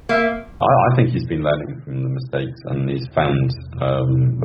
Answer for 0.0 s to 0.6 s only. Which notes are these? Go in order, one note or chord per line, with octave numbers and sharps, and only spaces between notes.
A#3 E5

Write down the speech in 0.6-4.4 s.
I, I think he's been learning from the mistakes and he's found um,